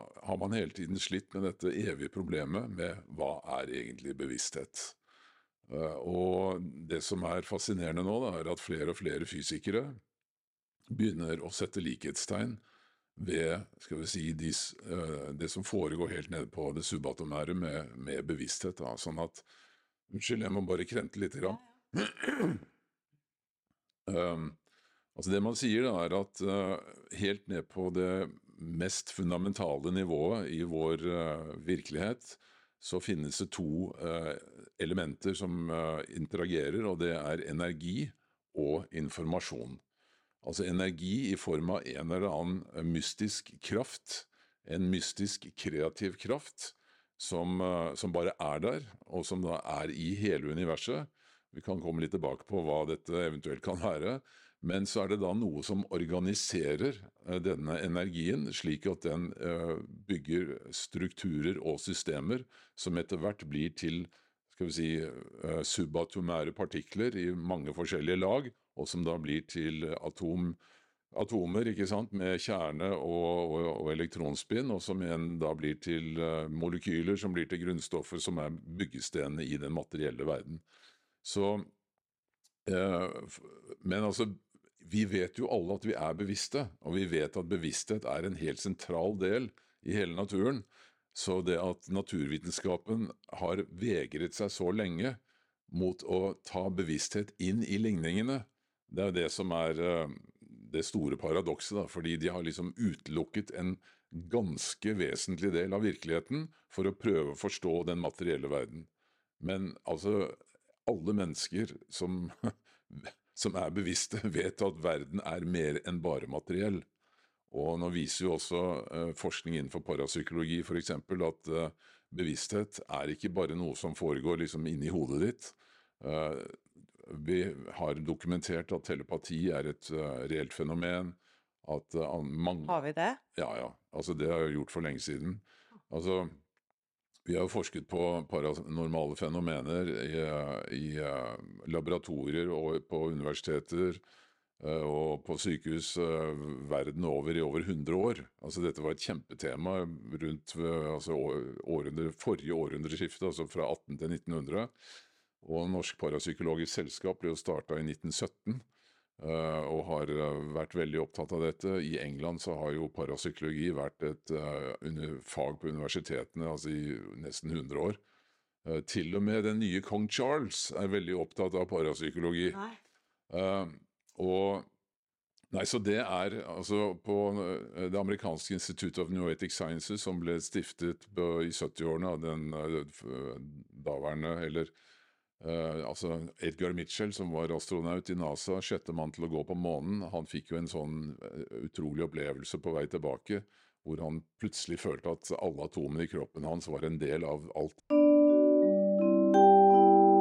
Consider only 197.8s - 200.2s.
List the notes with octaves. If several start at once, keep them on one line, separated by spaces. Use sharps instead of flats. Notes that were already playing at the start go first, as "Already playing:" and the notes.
B3 D4 D5
D4 F#4
G3
C4 E4
G3 G4 G5
B3 E4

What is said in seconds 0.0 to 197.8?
har man hele tiden slitt med dette evige problemet med hva er egentlig bevissthet. Eh, og det som er fascinerende nå, da, er at flere og flere fysikere begynner å sette likhetstegn ved skal vi si, de, eh, det som foregår helt nede på det subatomære med, med bevissthet. Da. Sånn at Unnskyld, jeg må bare krente litt. Grann. Um, altså Det man sier, da, er at uh, helt ned på det mest fundamentale nivået i vår uh, virkelighet, så finnes det to uh, elementer som interagerer, og det er energi og informasjon. Altså energi i form av en eller annen mystisk kraft, en mystisk kreativ kraft, som, som bare er der, og som da er i hele universet vi kan komme litt tilbake på hva dette eventuelt kan være. Men så er det da noe som organiserer eh, denne energien, slik at den eh, bygger strukturer og systemer som etter hvert blir til skal vi si, eh, subatomære partikler i mange forskjellige lag, og som da blir til atom, atomer ikke sant, med kjerne og, og, og elektronspinn, og som igjen da blir til molekyler som blir til grunnstoffer som er byggestenene i den materielle verden. Så, uh, men altså, vi vet jo alle at vi er bevisste, og vi vet at bevissthet er en helt sentral del i hele naturen. Så det at naturvitenskapen har vegret seg så lenge mot å ta bevissthet inn i ligningene, det er jo det som er uh, det store paradokset, da, fordi de har liksom utelukket en ganske vesentlig del av virkeligheten for å prøve å forstå den materielle verden. Men altså, alle mennesker som, som er bevisste, vet at verden er mer enn bare materiell. Og nå viser jo også uh, forskning innenfor parapsykologi f.eks. at uh, bevissthet er ikke bare noe som foregår liksom inni hodet ditt. Uh, vi har dokumentert at telepati er et reelt fenomen. At mange Har vi det? Ja, ja. Altså, det har jeg gjort for lenge siden. Altså, vi har forsket på paranormale fenomener i, i laboratorier og på universiteter Eh, og på sykehus eh, verden over i over 100 år. Altså Dette var et kjempetema rundt altså, århundre, forrige århundreskifte, altså fra 18 til 1900. Og Norsk Parapsykologisk Selskap ble jo starta i 1917. Uh, og har uh, vært veldig opptatt av dette. I England så har jo parapsykologi vært et uh, fag på universitetene altså i nesten 100 år. til og med den nye kong Charles er veldig opptatt av parapsykologi. Og Nei, så det er altså på eh, det amerikanske Institute of Noetic Sciences, som ble stiftet i 70-årene av den eh, daværende, eller uh, altså Edgar Mitchell, som var astronaut i NASA, sjette mann til å gå på månen, han fikk jo en sånn utrolig opplevelse på vei tilbake hvor han plutselig følte at alle atomene i kroppen hans var en del av alt